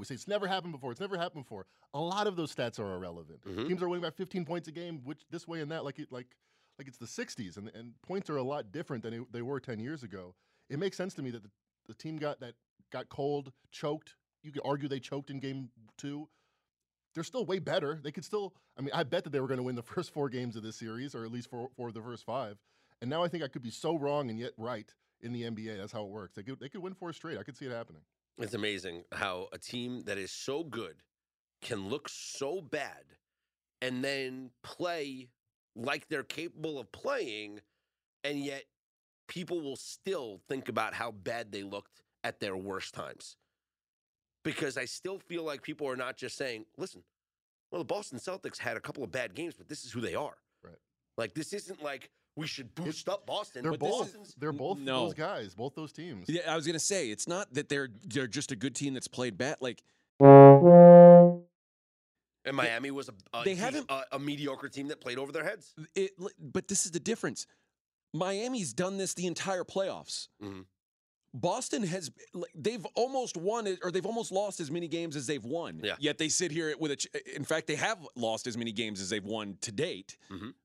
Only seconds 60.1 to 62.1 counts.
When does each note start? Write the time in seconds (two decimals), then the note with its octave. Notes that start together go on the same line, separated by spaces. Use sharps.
60.20 C#3
60.62 F3